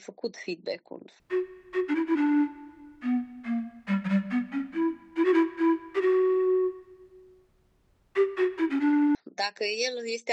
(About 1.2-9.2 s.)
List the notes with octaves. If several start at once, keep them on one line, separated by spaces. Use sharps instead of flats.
F#4
F#4
D4
E4
E4
D4
B3
A#3
G3
F#3
G3
B3
C#4
E4
E4
F#4
E4
E4
G4
F#4
G4
F#4
E4
C#4
D4